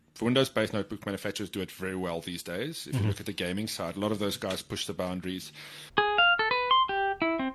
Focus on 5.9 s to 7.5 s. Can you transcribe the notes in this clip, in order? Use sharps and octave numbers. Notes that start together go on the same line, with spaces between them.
G#4
F5
A4
B4
C6
G4
E4
C4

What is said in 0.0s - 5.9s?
Windows-based notebook manufacturers do it very well these days. If mm-hmm. you look at the gaming side, a lot of those guys push the boundaries.